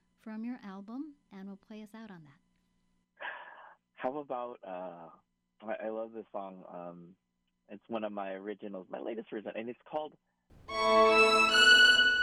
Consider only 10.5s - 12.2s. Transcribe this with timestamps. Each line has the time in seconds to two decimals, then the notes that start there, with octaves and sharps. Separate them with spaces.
10.71 A3 E4 A4 C#6
11.12 E6
11.53 F#6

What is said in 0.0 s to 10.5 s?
from your album and we'll play us out on that? How about uh, I, I love this song. Um, it's one of my originals, my latest original, and it's called